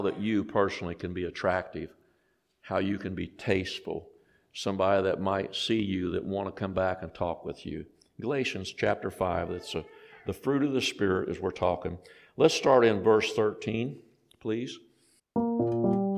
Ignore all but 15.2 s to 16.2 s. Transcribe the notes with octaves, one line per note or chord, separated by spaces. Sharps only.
A#3
A#2
G3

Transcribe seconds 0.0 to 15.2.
that you personally can be attractive, how you can be tasteful, somebody that might see you that want to come back and talk with you. Galatians chapter 5, that's a, the fruit of the Spirit as we're talking. Let's start in verse 13, please,